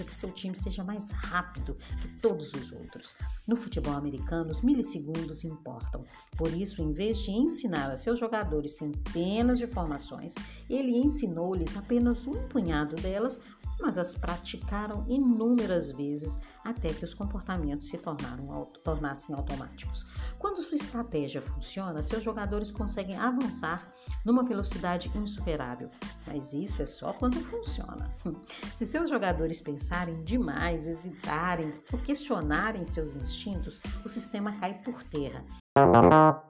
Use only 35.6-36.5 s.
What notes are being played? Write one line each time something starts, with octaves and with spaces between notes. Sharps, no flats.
C#3
F2
A#2
F2
D#3